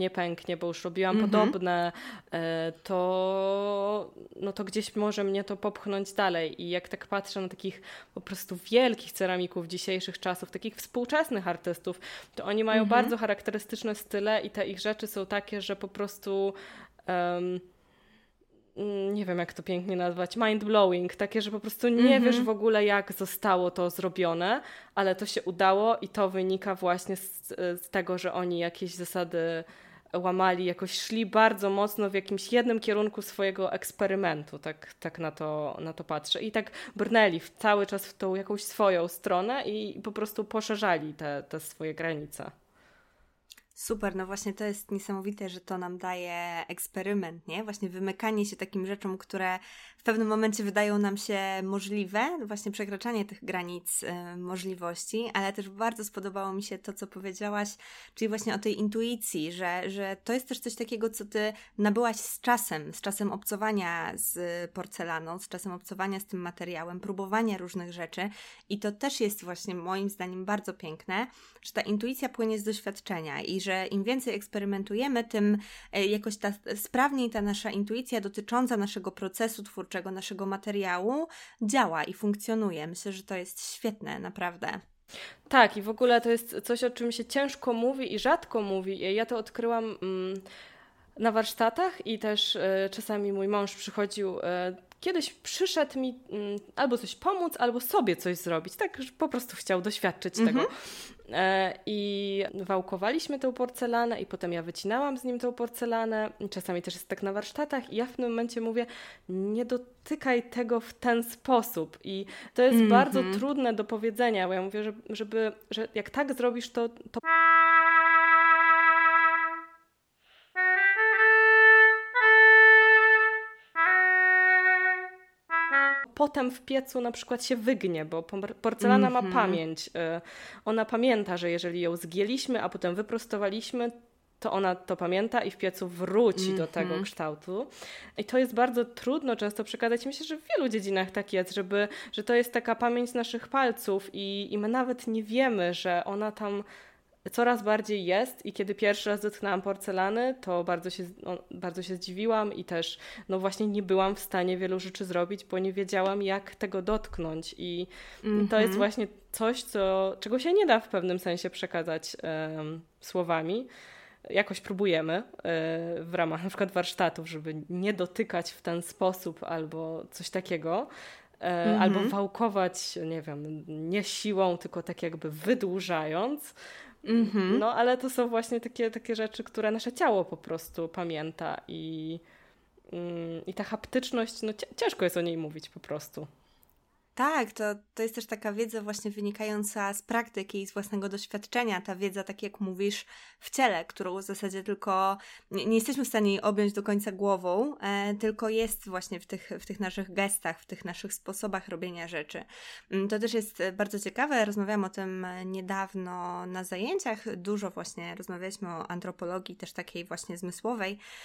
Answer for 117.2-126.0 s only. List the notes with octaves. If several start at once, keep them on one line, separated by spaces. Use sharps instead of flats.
E4
F#4
G4
A4
G4
A4
B4
A4
E4
F#4
E4
C#4